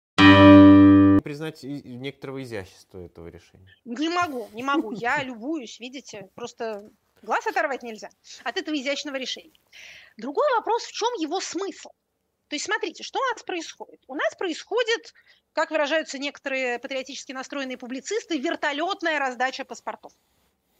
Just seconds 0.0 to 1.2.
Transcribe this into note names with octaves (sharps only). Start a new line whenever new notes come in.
G2